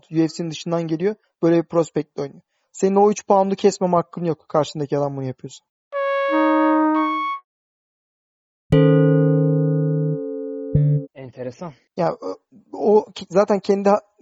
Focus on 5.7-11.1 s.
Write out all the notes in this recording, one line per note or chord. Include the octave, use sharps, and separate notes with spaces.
C#5
D#4
C#6
D#3 C#4 A4 C5
D3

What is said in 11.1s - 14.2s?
Enteresan. Ya o zaten kendi